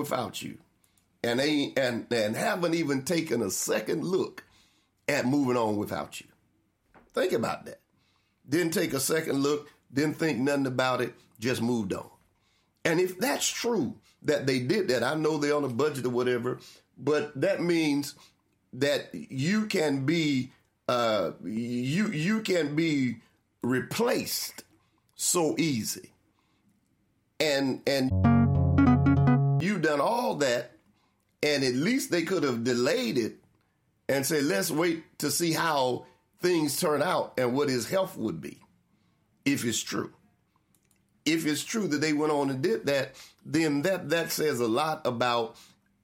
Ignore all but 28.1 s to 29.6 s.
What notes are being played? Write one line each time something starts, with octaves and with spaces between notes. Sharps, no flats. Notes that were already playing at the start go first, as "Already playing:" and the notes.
Already playing: F#2
C#3 A#3
F2
C#4
C#3 B3
C#4
C#3
B3